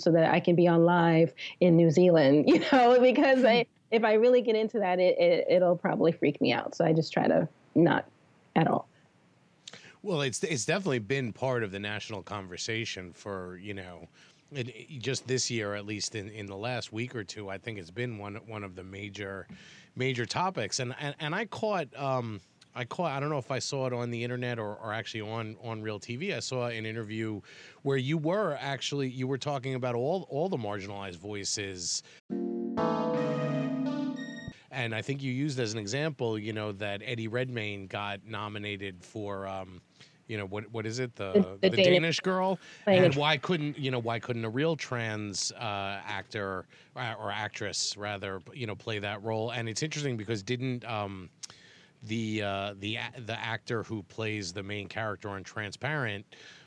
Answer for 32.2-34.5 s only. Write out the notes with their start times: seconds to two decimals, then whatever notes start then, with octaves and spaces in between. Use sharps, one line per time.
32.30 G3 A#3 C#4 F4
32.77 E3 A3 D#4 B4
33.13 D3 D#5
33.50 C4
33.86 D4
34.16 A#6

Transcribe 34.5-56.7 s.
and I think you used as an example, you know, that Eddie Redmayne got nominated for, um, you know, what what is it, the The- the, the Danish, Danish- girl, Danish. and why couldn't you know why couldn't a real trans uh, actor uh, or actress rather you know play that role? And it's interesting because didn't um, the uh, the the actor who plays the main character on Transparent